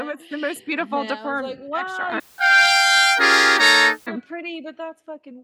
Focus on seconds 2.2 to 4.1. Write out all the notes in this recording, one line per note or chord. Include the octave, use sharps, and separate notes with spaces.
F5 G5
C#4 F4 G4 G#4 A#4
A#3 D#4 A4 C#5 A#5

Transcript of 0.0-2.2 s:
was the most beautiful was deformed like, wow, extra